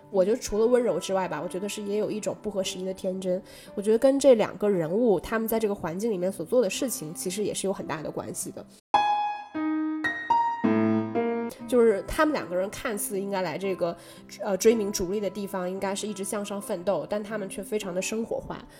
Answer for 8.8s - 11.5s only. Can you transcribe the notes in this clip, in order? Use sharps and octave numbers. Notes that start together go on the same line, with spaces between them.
G#5
D#4
A#6
A#5
A2
A#3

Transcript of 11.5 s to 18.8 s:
就是他们两个人看似应该来这个呃追名逐利的地方，应该是一直向上奋斗，但他们却非常的生活化。